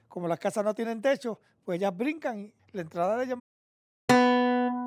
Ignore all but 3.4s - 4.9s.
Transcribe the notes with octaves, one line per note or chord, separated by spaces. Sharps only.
B3